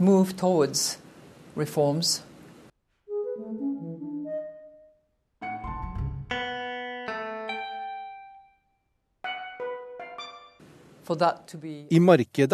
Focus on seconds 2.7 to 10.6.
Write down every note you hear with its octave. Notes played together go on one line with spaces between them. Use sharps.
G#4
B4
A3
C#4
E3
D4
D#5
A2 F#5 C#7
D3 D#3 A5 C6
D2 F#3
G2 C#3
B3
A3
G5
F#5
B4
F5
D6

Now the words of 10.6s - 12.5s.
i markedet